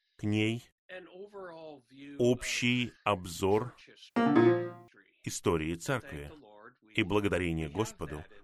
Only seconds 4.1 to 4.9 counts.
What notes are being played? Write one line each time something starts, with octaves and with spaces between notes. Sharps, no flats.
A#3
D3
A#2
F3